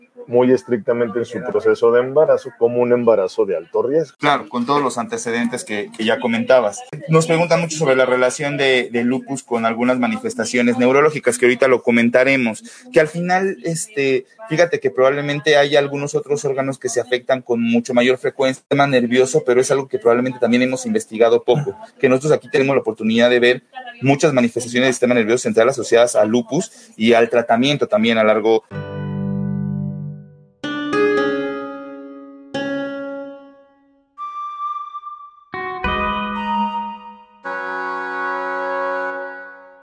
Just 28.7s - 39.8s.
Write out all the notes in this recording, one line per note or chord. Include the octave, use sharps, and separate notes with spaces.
G2 D3 B4
D4
G#4
C#4
C#4
D6
F#4 C6
G#3 B4 D#5 D6
A#5
F#3 C#4 B4 C#5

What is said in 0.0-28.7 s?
muy estrictamente en su proceso de embarazo como un embarazo de alto riesgo. Claro, con todos los antecedentes que, que ya comentabas. Nos preguntan mucho sobre la relación de, de, lupus con algunas manifestaciones neurológicas que ahorita lo comentaremos, que al final, este, fíjate que probablemente hay algunos otros órganos que se afectan con mucho mayor frecuencia, tema nervioso, pero es algo que probablemente también hemos investigado poco, que nosotros aquí tenemos la oportunidad de ver muchas manifestaciones del sistema nervioso central asociadas al lupus y al tratamiento también a largo,